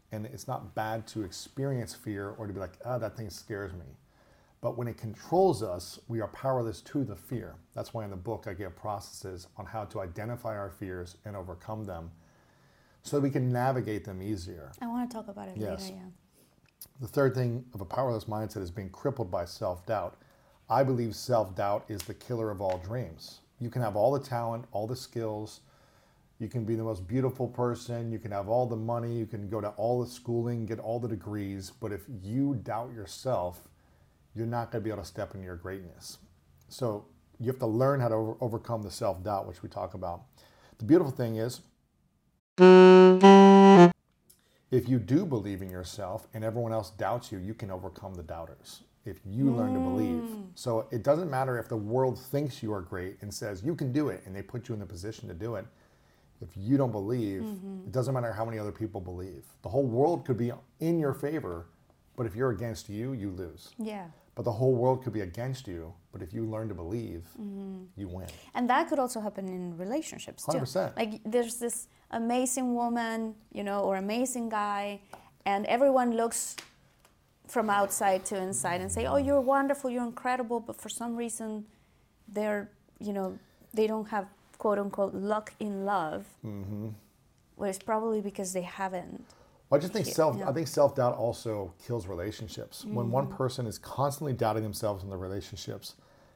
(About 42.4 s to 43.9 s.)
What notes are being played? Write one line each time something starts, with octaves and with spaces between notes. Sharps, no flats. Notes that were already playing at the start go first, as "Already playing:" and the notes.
F#3
G3
F3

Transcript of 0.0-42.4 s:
And it's not bad to experience fear or to be like, ah, that thing scares me. But when it controls us, we are powerless to the fear. That's why in the book I give processes on how to identify our fears and overcome them so we can navigate them easier. I want to talk about it Yes. later, yeah. The third thing of a powerless mindset is being crippled by self doubt. I believe self doubt is the killer of all dreams. You can have all the talent, all the skills, you can be the most beautiful person, you can have all the money, you can go to all the schooling, get all the degrees, but if you doubt yourself, you're not going to be able to step into your greatness. So you have to learn how to over- overcome the self doubt, which we talk about. The beautiful thing is,